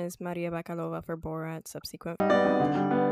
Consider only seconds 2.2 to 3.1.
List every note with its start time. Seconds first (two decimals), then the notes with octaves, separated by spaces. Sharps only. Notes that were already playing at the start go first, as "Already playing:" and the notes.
Already playing: G#2 G3 D#5
2.30 B3 D5
2.45 G#1
2.60 D3
2.75 G3
2.91 B3